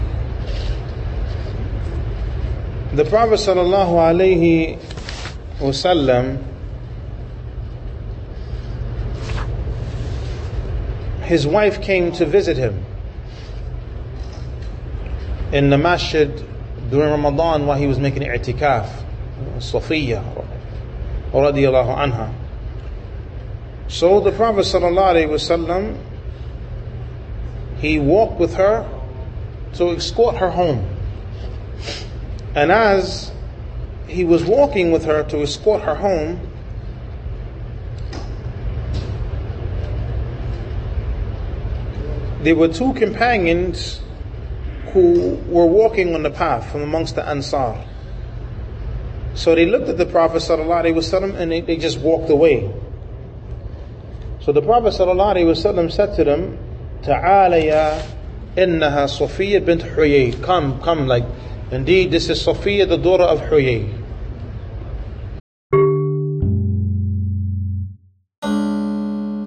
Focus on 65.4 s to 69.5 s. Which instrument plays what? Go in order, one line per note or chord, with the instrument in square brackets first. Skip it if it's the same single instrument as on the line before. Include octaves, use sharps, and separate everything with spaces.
[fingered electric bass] D3 [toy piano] G4
[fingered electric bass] F#2 A#2 G#3
[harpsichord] C#2 D4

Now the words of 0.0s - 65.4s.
The Prophet sallallahu alaihi wasallam his wife came to visit him in the masjid during Ramadan while he was making i'tikaf Safiya radiallahu anha so the Prophet ﷺ, he walked with her to escort her home. And as he was walking with her to escort her home, there were two companions who were walking on the path from amongst the Ansar. So they looked at the Prophet ﷺ and they, they just walked away. So the Prophet ﷺ said to them, Ta'ala ya innaha Safiya bint Huyay. Come, come, like, indeed this is Safiya, the daughter of Huyay.